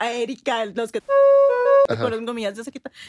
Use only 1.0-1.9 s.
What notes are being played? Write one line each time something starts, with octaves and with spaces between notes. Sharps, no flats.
C#5
B4
C#5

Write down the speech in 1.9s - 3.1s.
te de Sequita,